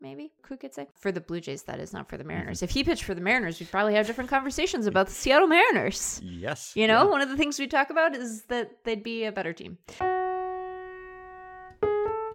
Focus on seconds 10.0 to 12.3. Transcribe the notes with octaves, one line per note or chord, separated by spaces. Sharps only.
F#4
G#4
A4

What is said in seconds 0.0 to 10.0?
Maybe who could say for the Blue Jays? That is not for the Mariners. If he pitched for the Mariners, we'd probably have different conversations about the Seattle Mariners. Yes. You know, yeah. one of the things we talk about is that they'd be a better team.